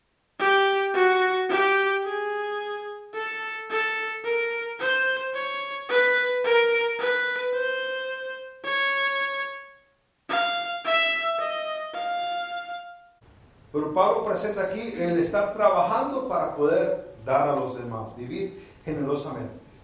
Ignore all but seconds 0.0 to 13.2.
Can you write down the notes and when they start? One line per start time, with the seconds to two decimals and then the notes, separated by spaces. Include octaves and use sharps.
0.39 G4
0.94 F#4
1.49 G4
2.05 G#4
3.14 A4
3.70 A4
4.24 A#4
4.80 C5
5.34 C#5
5.89 B4
6.44 A#4
6.99 B4
7.54 C5
8.64 C#5
10.29 F5
10.85 E5
11.39 D#5
11.94 F5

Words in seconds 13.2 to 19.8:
Pero Pablo presenta aquí el estar trabajando para poder dar a los demás, vivir generosamente.